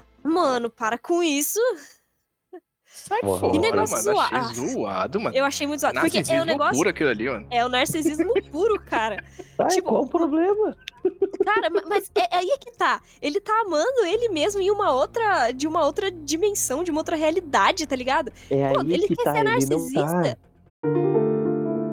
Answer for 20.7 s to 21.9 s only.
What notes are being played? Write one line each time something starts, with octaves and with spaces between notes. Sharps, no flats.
D3 A#4
F4
G4
A3 A4
D3 F4
E4
A3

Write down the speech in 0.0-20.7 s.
Mano, para com isso. Sai Porra. fora, Que negócio mano. Achei zoado. zoado, mano. Eu achei muito zoado. Porque é o negócio. puro aquilo ali, mano. É o narcisismo puro, cara. Ai, Tipo, qual o problema? Cara, ma- mas é, é aí é que tá. Ele tá amando ele mesmo em uma outra. De uma outra dimensão, de uma outra realidade, tá ligado? É aí Pô, ele que quer tá, ser